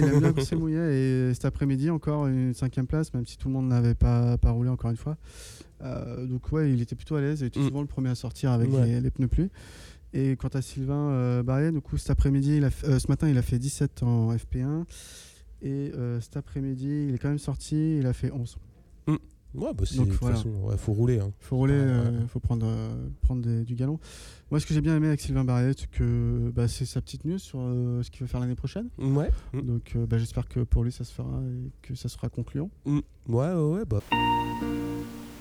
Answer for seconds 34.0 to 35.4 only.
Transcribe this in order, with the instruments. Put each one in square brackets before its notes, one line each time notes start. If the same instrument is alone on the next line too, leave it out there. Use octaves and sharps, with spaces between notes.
[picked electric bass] A#1 A#2 A#3 D4 [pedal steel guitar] A#5
[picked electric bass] A#1 A#2 A#3 D4